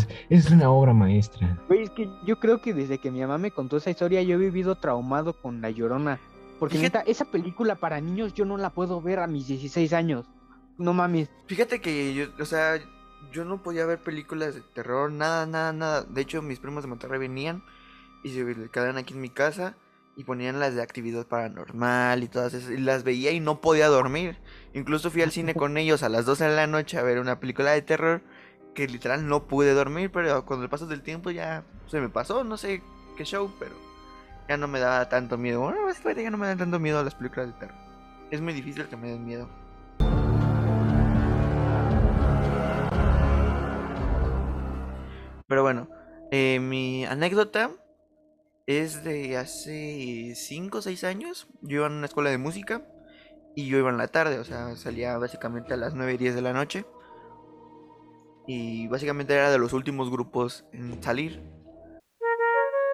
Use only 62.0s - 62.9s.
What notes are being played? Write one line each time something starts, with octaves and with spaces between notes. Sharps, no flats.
A#4
A#4
C#5
C#5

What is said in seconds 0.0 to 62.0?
Es, es una obra maestra. Güey, es que yo creo que desde que mi mamá me contó esa historia, yo he vivido traumado con La Llorona. Porque Fíjate- neta, esa película para niños yo no la puedo ver a mis 16 años. No mames. Fíjate que yo, o sea, yo no podía ver películas de terror, nada, nada, nada. De hecho, mis primos de Monterrey venían y se quedaban aquí en mi casa y ponían las de actividad paranormal y todas esas. Y las veía y no podía dormir. Incluso fui al cine con ellos a las 12 de la noche a ver una película de terror que literal no pude dormir, pero con el paso del tiempo ya se me pasó, no sé qué show, pero ya no me daba tanto miedo. Bueno, básicamente ya no me dan tanto miedo las películas de terror. Es muy difícil que me den miedo. Pero bueno, eh, mi anécdota es de hace 5 o 6 años. Yo iba en una escuela de música y yo iba en la tarde, o sea, salía básicamente a las 9 y 10 de la noche. Y básicamente era de los últimos grupos en salir.